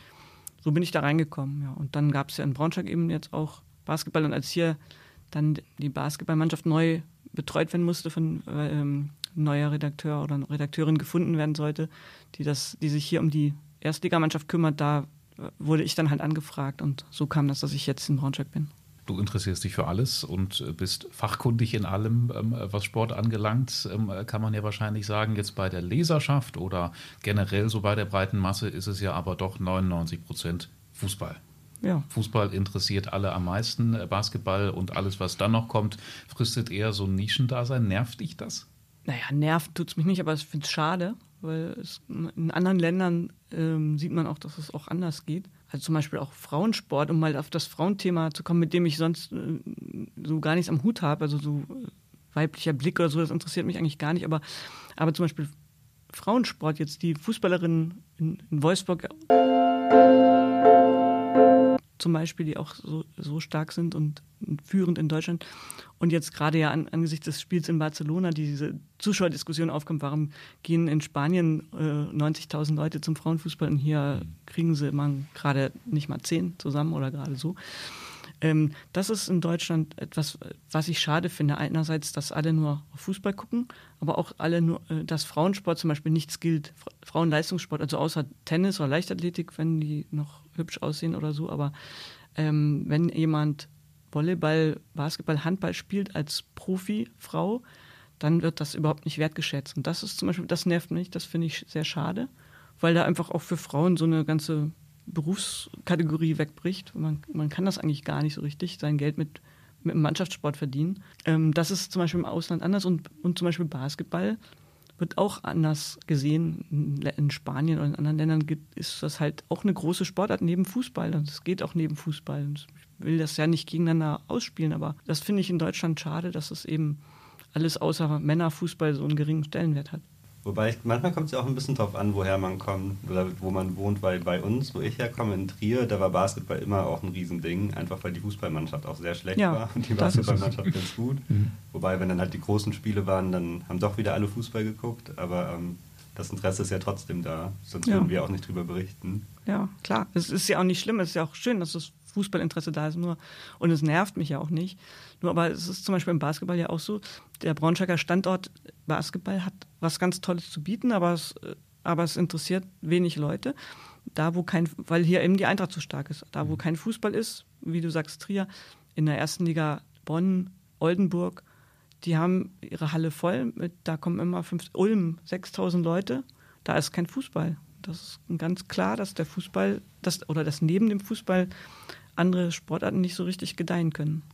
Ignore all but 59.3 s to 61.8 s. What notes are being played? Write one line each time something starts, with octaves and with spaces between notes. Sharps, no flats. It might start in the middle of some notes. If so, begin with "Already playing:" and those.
Already playing: C4 A4 F5
C4 A4 F5
C4 A4 F5
C4 A4 F5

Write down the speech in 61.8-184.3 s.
zum Beispiel, die auch so, so stark sind und führend in Deutschland. Und jetzt gerade ja an, angesichts des Spiels in Barcelona diese Zuschauerdiskussion aufkommt, warum gehen in Spanien äh, 90.000 Leute zum Frauenfußball und hier kriegen sie man gerade nicht mal zehn zusammen oder gerade so Ähm, das ist in Deutschland etwas, was ich schade finde. Einerseits, dass alle nur Fußball gucken, aber auch alle nur, äh, dass Frauensport zum Beispiel nichts gilt. Frauenleistungssport, also außer Tennis oder Leichtathletik, wenn die noch hübsch aussehen oder so. Aber ähm, wenn jemand Volleyball, Basketball, Handball spielt als Profifrau, dann wird das überhaupt nicht wertgeschätzt. Und das ist zum Beispiel, das nervt mich, das finde ich sehr schade, weil da einfach auch für Frauen so eine ganze Berufskategorie wegbricht. Man, man kann das eigentlich gar nicht so richtig, sein Geld mit, mit dem Mannschaftssport verdienen. Ähm, das ist zum Beispiel im Ausland anders und, und zum Beispiel Basketball wird auch anders gesehen. In Spanien oder in anderen Ländern ist das halt auch eine große Sportart neben Fußball. Und es geht auch neben Fußball. Ich will das ja nicht gegeneinander ausspielen, aber das finde ich in Deutschland schade, dass es eben alles außer Männerfußball so einen geringen Stellenwert hat. Wobei ich, manchmal kommt es ja auch ein bisschen drauf an, woher man kommt oder wo man wohnt, weil bei uns, wo ich herkomme, in Trier, da war Basketball immer auch ein Riesending, einfach weil die Fußballmannschaft auch sehr schlecht ja, war und die Basketballmannschaft ganz gut. Mhm. Wobei, wenn dann halt die großen Spiele waren, dann haben doch wieder alle Fußball geguckt, aber ähm, das Interesse ist ja trotzdem da, sonst ja. würden wir auch nicht drüber berichten. Ja, klar. Es ist ja auch nicht schlimm, es ist ja auch schön, dass das Fußballinteresse da ist nur und es nervt mich ja auch nicht. Nur aber es ist zum Beispiel im Basketball ja auch so, der Braunschweiger Standort Basketball hat was ganz Tolles zu bieten, aber es, aber es interessiert wenig Leute. Da, wo kein, weil hier eben die Eintracht so stark ist. Da, wo mhm. kein Fußball ist, wie du sagst, Trier, in der ersten Liga Bonn, Oldenburg, die haben ihre Halle voll. Mit, da kommen immer fünf, Ulm, 6000 Leute. Da ist kein Fußball. Das ist ganz klar, dass der Fußball, das, oder dass neben dem Fußball andere Sportarten nicht so richtig gedeihen können.